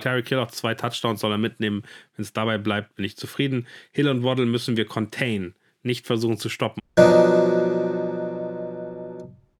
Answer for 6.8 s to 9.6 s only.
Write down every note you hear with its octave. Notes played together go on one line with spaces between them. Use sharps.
B2 F3 F#3 C4 D4 D#4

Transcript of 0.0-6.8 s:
Terry Kill auch zwei Touchdowns, soll er mitnehmen. Wenn es dabei bleibt, bin ich zufrieden. Hill und Waddle müssen wir contain nicht versuchen zu stoppen.